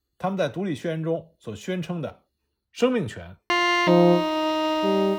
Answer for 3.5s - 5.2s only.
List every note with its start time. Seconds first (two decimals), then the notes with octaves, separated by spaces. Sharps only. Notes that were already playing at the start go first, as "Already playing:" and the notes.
Already playing: F4
3.87 F3 D#4
4.84 G3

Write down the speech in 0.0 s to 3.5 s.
他们在独立宣言中所宣称的生命权、